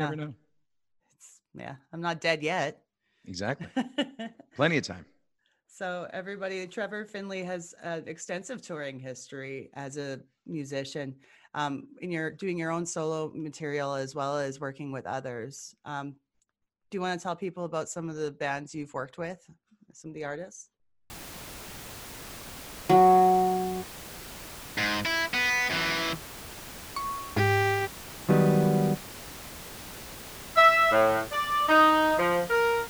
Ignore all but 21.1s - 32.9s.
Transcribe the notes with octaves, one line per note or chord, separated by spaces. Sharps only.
F#3
G#2
E4
B3
F#2 E3
C#6
G#2 G4
D#3 F#3 G3 B3
E5
A2
D5
D#4
F3
A#4